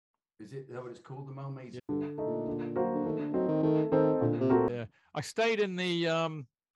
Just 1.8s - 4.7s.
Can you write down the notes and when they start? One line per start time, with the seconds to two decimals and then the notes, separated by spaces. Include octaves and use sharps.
1.89 G2 D3
2.18 A3 D#4
2.27 A#2
2.48 D3
2.76 F#3 A#3 F#4 C5
2.95 D3
3.05 D#3 A3
3.19 D3
3.34 F#3 C4 D#4
3.48 D#3
3.63 D#3 A3
3.92 D#3 C4 D#4 A4 C5
4.21 A#2 D3
4.40 C3
4.50 A3 C4 F#4 A#4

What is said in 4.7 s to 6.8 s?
Yeah, I stayed in the um,